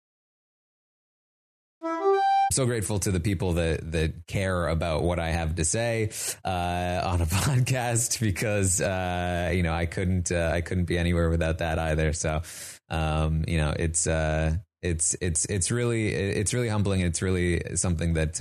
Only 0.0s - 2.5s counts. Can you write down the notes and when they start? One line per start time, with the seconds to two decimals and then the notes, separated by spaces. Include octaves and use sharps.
1.84 E4
2.00 G4
2.13 G5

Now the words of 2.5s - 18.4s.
so grateful to the people that that care about what I have to say uh, on a podcast because uh, you know I couldn't uh, I couldn't be anywhere without that either so um, you know it's uh, it's it's it's really it's really humbling it's really something that